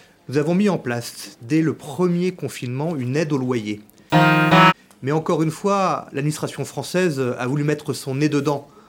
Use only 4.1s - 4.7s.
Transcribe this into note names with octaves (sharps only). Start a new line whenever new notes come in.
D#3 F3
E3 F#3